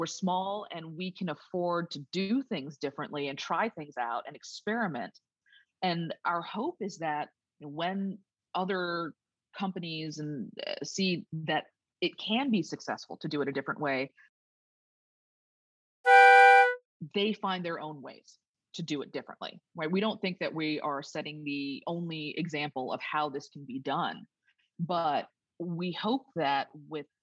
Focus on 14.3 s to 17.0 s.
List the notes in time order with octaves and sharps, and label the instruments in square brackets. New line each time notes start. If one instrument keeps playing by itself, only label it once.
[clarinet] B4 [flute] G5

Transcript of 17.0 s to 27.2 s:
they find their own ways to do it differently. Right? We don't think that we are setting the only example of how this can be done but we hope that with